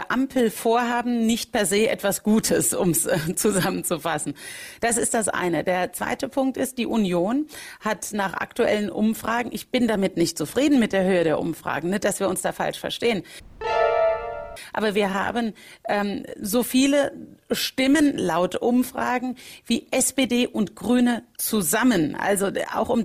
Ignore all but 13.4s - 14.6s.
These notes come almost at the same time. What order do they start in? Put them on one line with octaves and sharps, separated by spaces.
A4 A#4 E5 F5 D5